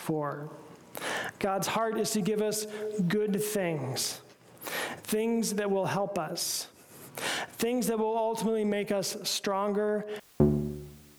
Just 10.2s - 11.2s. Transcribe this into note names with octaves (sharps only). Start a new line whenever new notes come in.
D2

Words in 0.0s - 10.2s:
for. God's heart is to give us good things, things that will help us things that will ultimately make us stronger